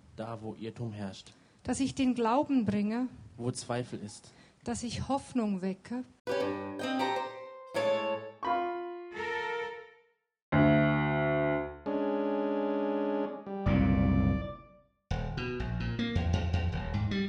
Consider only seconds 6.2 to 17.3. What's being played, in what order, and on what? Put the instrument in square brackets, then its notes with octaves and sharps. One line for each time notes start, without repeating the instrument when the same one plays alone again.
[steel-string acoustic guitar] C#4 G4 B4
G2
C4 D#5 G5
G4 A4 C5 A#5
C5
A2 G#3 A4 C#5 A5
[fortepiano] F4 B5 C#6
[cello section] A4 A#4
[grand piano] D2
[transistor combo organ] G#3 C#4 D4
G3
[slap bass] F#1 C2 A#2 [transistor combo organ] D5
[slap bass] D#1
B2
A#1
A#2
A#3
E2
E2
E2
D#1
G#2
G3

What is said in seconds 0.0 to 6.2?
da, wo Irrtum herrscht, dass ich den Glauben bringe, wo Zweifel ist, dass ich Hoffnung wecke,